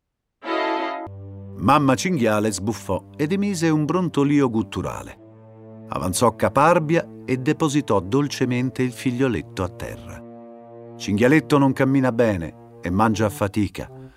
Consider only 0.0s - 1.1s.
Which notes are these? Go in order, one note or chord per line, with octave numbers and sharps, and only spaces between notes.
C#4 E4 F#4 A4 D#5 F5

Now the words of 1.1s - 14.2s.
Mamma cinghiale sbuffò ed emise un brontolio gutturale. Avanzò caparbia e depositò dolcemente il figlioletto a terra. Cinghialetto non cammina bene e mangia a fatica.